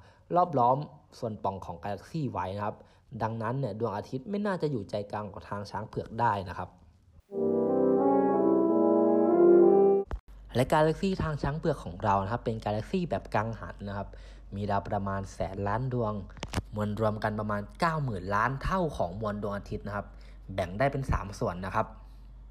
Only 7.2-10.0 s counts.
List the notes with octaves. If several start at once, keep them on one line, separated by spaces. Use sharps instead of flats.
G2 E3 G3 A#3
C4
F2 C#3 G3 C#4
E4
A#2 G#3
F2 E3 G3 F4
G4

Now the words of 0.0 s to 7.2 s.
รอบล้อมส่วนป่องของกาแล็กซีไว้นะครับดังนั้นเนี่ยดวงอาทิตย์ไม่น่าจะอยู่ใจกลางของทางช้างเผือกได้นะครับ